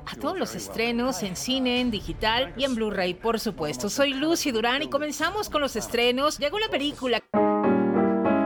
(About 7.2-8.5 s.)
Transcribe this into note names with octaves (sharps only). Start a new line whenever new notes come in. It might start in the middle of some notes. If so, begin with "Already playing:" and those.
G#3 D#4 G#4
A#2 G3 C#4
G3 A#3 E4 G4
G#3 C#4 E4